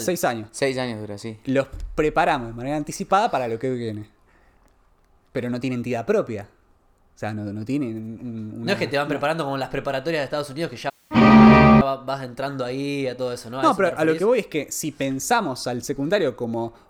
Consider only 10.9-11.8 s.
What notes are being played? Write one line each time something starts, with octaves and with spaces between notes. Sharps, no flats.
D2 C#3 A3 D#4 G4 D#5